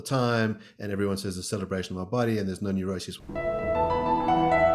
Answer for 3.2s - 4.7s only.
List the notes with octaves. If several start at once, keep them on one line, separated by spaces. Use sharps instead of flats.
C#2
E5
A3
E1 E5
B3 A5
B3 B5
E3 A5
E3
F#5
E2
E5